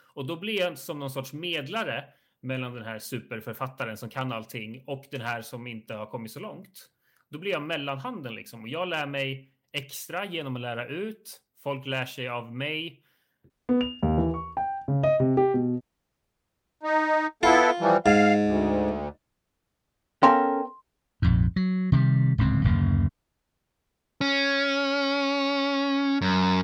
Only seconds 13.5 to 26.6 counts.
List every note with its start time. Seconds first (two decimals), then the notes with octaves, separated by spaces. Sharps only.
13.69 B3
13.81 F7
14.03 D#2
14.18 E3
14.34 C#6
14.57 G5
14.88 C#3
15.03 D#5
15.20 C3
15.37 G4
15.54 B2
16.83 D#4
17.43 B3 E4 F4 A4
17.80 E3 F3 G3
18.06 G#2 F5
18.44 D2
20.23 B3 C#4 A4 A#4 F5 G5 G#5 C6
21.22 A#1 F2 G#2
21.56 F#3
21.92 C3 D#3 F3 G3
22.38 D1 C#2 G#2 C4
22.64 D1 F#2 C#3 A#3
24.21 C#4
26.21 F#2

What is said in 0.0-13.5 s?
Och då blir jag som någon sorts medlare mellan den här superförfattaren som kan allting och den här som inte har kommit så långt. Då blir jag mellanhanden liksom och jag lär mig extra genom att lära ut. Folk lär sig av mig.